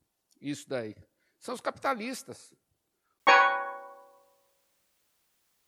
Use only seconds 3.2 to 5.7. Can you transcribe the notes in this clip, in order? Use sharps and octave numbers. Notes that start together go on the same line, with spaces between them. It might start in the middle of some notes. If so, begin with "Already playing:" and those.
B4 C#5 G5 G#5 A#5 C#6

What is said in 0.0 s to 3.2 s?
isso daí? São os capitalistas.